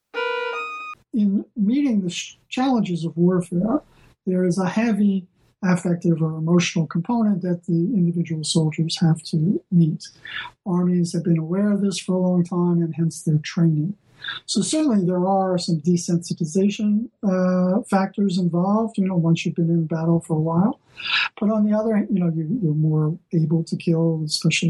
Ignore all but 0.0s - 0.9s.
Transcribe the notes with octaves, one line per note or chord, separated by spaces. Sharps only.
A#4 B4
D#6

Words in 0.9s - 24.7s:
in meeting the challenges of warfare, there is a heavy affective or emotional component that the individual soldiers have to meet. Armies have been aware of this for a long time and hence their training. So certainly there are some desensitization uh, factors involved. You know, once you've been in battle for a while, but on the other hand, you know, you, are more able to kill, especially